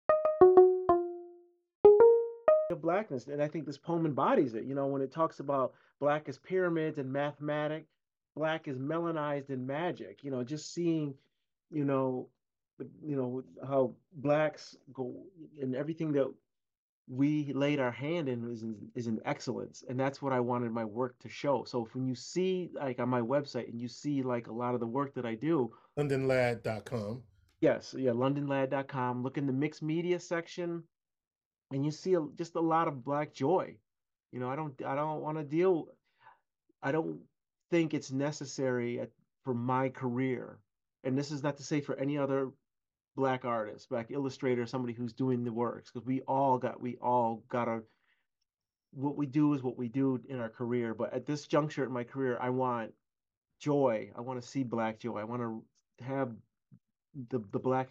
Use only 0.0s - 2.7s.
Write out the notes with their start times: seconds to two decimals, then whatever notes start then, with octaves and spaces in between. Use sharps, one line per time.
0.09 D#5
0.25 D#5
0.41 F#4
0.57 F#4
0.89 F4
1.85 G#4
2.00 A#4
2.48 D#5